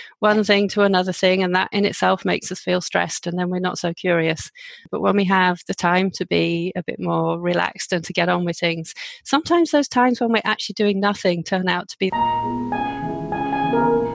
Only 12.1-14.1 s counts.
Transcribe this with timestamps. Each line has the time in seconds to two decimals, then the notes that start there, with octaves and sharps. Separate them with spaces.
12.12 A#2 A#5
12.42 G#3 B3
12.72 C#3 G#5
13.02 E3 G#3
13.32 C#3 G#5
13.53 G#5
13.63 E3 B3
13.73 A#4
13.93 A#2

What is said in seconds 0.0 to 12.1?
one thing to another thing, and that in itself makes us feel stressed, and then we're not so curious. But when we have the time to be a bit more relaxed and to get on with things, sometimes those times when we're actually doing nothing turn out to be